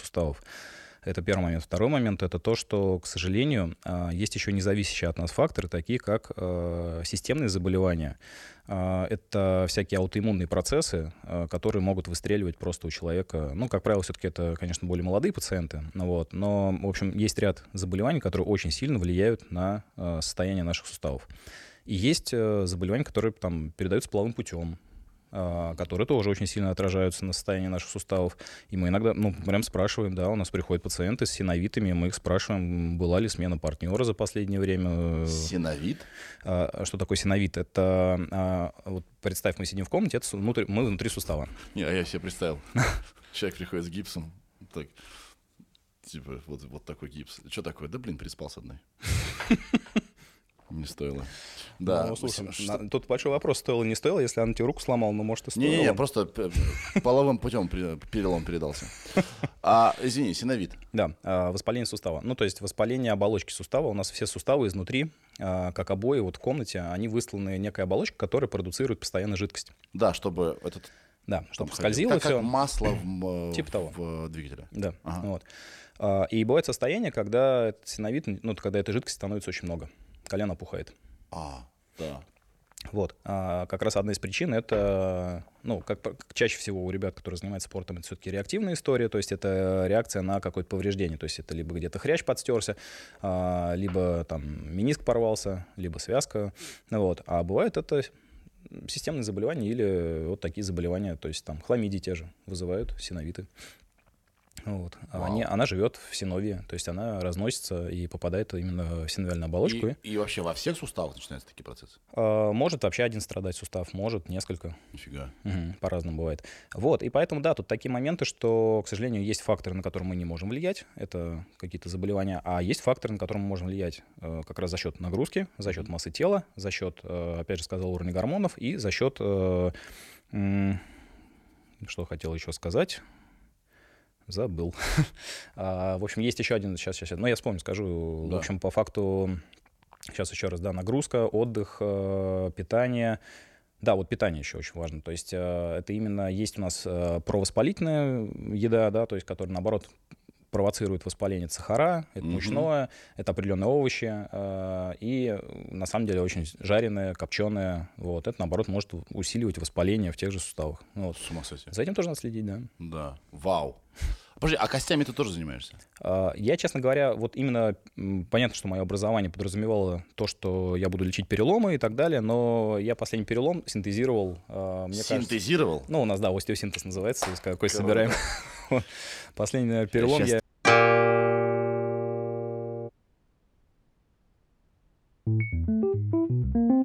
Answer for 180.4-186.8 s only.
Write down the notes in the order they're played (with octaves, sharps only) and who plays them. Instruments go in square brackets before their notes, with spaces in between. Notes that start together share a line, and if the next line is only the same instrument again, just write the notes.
[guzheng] A#2 G4
[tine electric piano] A2
C#7
E2
A3
G4
G#2
E4
B2
C2
A#3
C4